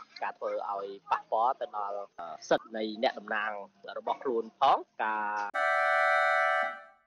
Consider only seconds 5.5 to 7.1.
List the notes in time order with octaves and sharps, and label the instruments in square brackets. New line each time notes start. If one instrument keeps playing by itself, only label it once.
[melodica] D5 E5 F#5 G5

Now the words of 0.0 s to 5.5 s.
ការធ្វើឲ្យប៉ះពាល់ទៅដល់សិទ្ធិនៃអ្នកតំណាងរបស់ខ្លួនផងការ